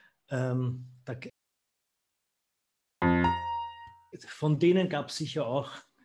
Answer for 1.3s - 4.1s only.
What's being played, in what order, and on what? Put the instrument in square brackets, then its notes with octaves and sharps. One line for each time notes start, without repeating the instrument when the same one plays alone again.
[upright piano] F2
A#5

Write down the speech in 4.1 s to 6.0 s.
von denen gab es sicher auch